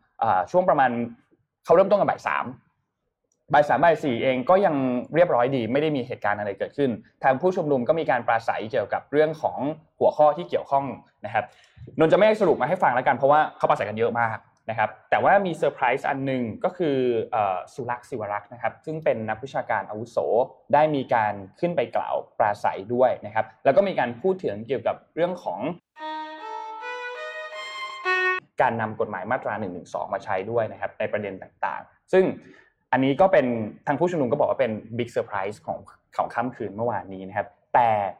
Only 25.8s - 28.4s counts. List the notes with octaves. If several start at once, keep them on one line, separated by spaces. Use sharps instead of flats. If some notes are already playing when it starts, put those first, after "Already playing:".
D#4
A4
B4
D#5
C6
F#4